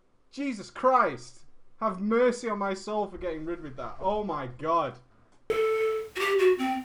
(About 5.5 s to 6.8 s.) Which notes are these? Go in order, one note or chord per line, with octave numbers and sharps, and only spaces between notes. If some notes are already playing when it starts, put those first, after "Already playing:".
Already playing: A4
F#4
G4
F#4
C4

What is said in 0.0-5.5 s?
Jesus Christ. Have mercy on my soul for getting rid of that. Oh my god.